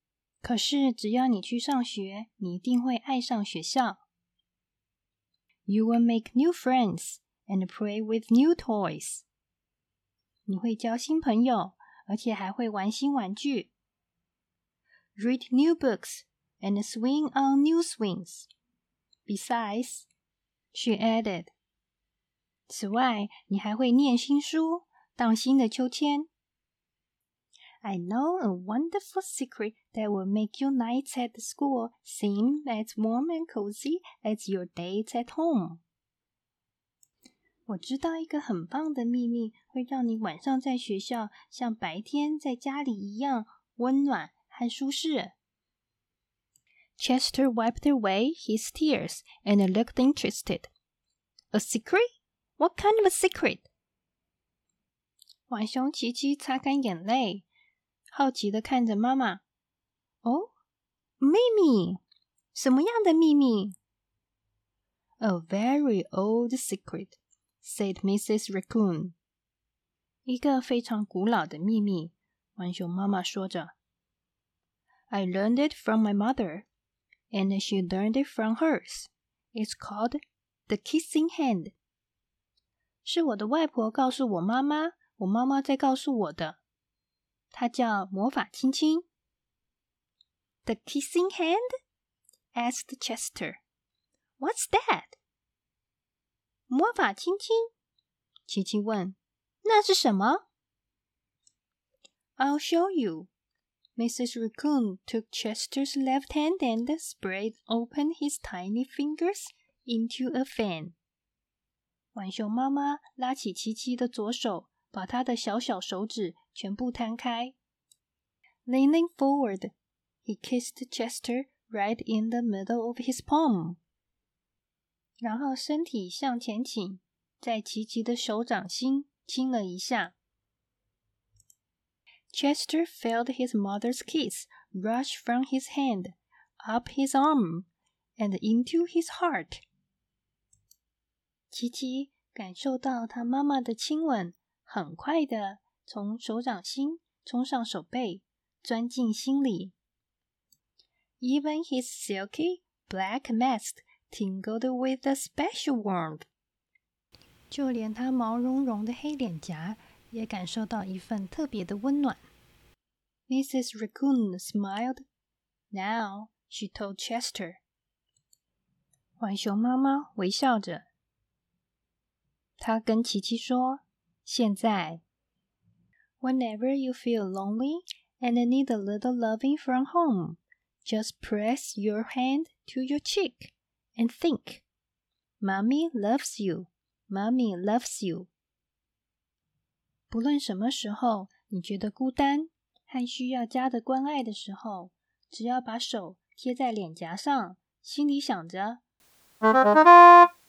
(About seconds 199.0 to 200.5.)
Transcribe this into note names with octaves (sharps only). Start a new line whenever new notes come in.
A3
C4
G#3
D#4
F4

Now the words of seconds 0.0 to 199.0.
可是只要你去上学，你一定会爱上学校。You will make new friends and play with new toys. 你会交新朋友，而且还会玩新玩具。Read new books and swing on new swings. Besides, she added. 此外，你还会念新书，荡新的秋千。I know a wonderful secret that will make your nights at the school seem as warm and cozy as your days at home。我知道一个很棒的秘密，会让你晚上在学校像白天在家里一样温暖和舒适。Chester wiped away his tears and looked interested. A secret? What kind of a secret？浣熊琪琪擦干眼泪，好奇的看着妈妈。哦，秘密？什么样的秘密？A very old secret, said Mrs. Raccoon. 一个非常古老的秘密。浣熊妈妈说着。I learned it from my mother, and she learned it from hers. It's called the kissing hand. 是我的外婆告诉我妈妈，我妈妈再告诉我的。它叫魔法亲亲。The kissing hand? asked Chester. What's that? 魔法亲亲，琪琪问：“那是什么？” I'll show you. Mrs. Raccoon took Chester's left hand and spread open his tiny fingers into a fan. 浣熊妈妈拉起琪琪的左手，把她的小小手指全部摊开。Leaning forward, he kissed Chester right in the middle of his palm. 然后身体向前倾，在琪琪的手掌心亲了一下。Chester felt his mother's kiss rush from his hand, up his arm, and into his heart. 琪琪感受到他妈妈的亲吻，很快的从手掌心冲上手背，钻进心里。Even his silky black mask tingled with a special warmth。就连他毛茸茸的黑脸颊也感受到一份特别的温暖。Mrs. Raccoon smiled. Now she told Chester. 浣熊妈妈微笑着。他跟琪琪说：“现在，Whenever you feel lonely and need a little loving from home, just press your hand to your cheek and think, Mommy loves you, Mommy loves you。” 不论什么时候你觉得孤单，和需要家的关爱的时候，只要把手贴在脸颊上，心里想着“